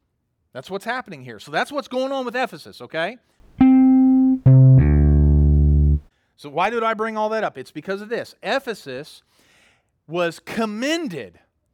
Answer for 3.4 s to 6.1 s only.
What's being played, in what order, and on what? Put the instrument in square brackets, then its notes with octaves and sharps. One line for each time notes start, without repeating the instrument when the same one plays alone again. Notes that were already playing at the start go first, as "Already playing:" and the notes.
[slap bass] C4
C3
D2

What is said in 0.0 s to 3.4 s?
That's what's happening here. So that's what's going on with Ephesus, okay?